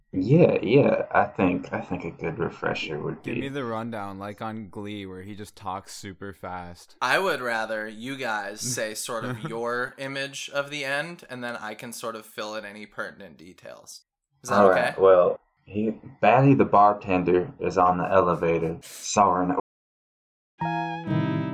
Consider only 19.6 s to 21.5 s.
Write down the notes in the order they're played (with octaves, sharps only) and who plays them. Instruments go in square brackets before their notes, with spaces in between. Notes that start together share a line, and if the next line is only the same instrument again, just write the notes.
[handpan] E3 [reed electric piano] F5 A#5 [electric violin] G#5
[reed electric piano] A2 D#3 [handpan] C3 G3 [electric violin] D#4 E4